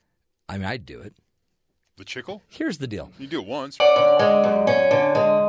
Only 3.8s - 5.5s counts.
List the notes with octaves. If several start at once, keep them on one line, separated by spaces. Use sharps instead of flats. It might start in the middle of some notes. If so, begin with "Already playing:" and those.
Already playing: C#4 D5 F#5
D3
G#3
F#2
C#4
D3
G#3